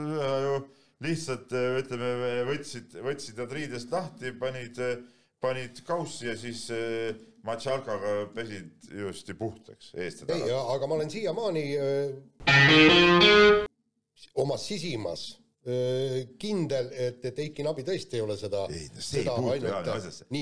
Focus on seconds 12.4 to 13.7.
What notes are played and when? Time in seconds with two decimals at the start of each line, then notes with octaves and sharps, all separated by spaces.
12.48 C#3
12.69 D#3
12.89 F3
13.21 G#3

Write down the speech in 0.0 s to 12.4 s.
ju lihtsalt ütleme, võtsid, võtsid nad riidest lahti, panid, panid kaussi ja siis äh, matšalkaga pesid ilusti puhtaks eest ja taga. ei, aga ma olen siiamaani